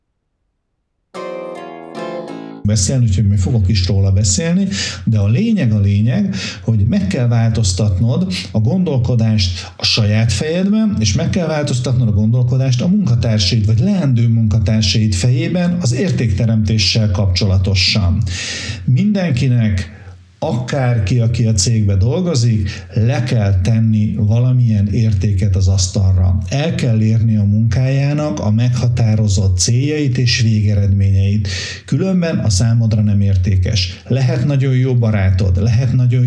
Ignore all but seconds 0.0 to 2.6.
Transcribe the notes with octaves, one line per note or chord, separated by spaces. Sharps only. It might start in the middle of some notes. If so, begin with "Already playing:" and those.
E2 F#3 D#4 C5 D5
C#4 F4
D2 E3 F3 G3 F4 C5
A1 D#4 E4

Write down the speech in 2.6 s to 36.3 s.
beszélni, úgyhogy mi fogok is róla beszélni, de a lényeg a lényeg, hogy meg kell változtatnod a gondolkodást a saját fejedben, és meg kell változtatnod változtatnod a gondolkodást a munkatársaid, vagy leendő munkatársaid fejében az értékteremtéssel kapcsolatosan. Mindenkinek akárki, aki a cégbe dolgozik, le kell tenni valamilyen értéket az asztalra. El kell érni a munkájának a meghatározott céljait és végeredményeit. Különben a számodra nem értékes. Lehet nagyon jó barátod, lehet nagyon